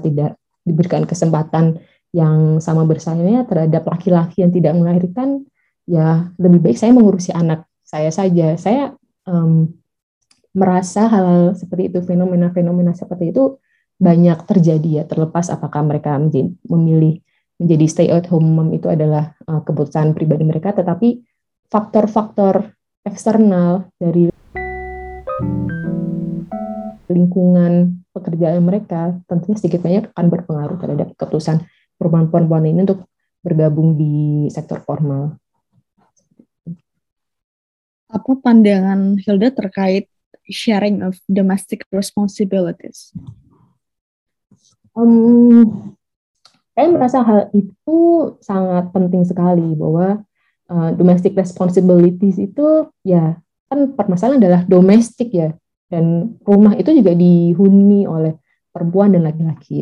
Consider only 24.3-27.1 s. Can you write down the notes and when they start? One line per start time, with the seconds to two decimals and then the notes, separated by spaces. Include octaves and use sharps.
24.55 C2 F#4 F#5 B6
25.27 C5 D5 D#6
25.39 E2 B2 F3 G3 D4
25.69 E3 G6
25.84 E3 F#3 A3 E4
26.52 G#3 A3 E5 F#5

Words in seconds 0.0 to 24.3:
tidak diberikan kesempatan yang sama bersaingnya terhadap laki-laki yang tidak melahirkan, ya lebih baik saya mengurusi anak saya saja. Saya um, merasa hal seperti itu, fenomena-fenomena seperti itu banyak terjadi ya, terlepas apakah mereka memilih menjadi stay at home mom itu adalah uh, keputusan pribadi mereka, tetapi faktor-faktor eksternal dari